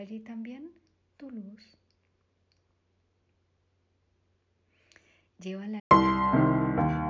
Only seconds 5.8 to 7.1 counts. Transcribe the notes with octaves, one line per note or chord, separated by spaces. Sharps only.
C2 C6
C3 D#3
D#2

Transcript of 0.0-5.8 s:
allí también tu luz. Llévala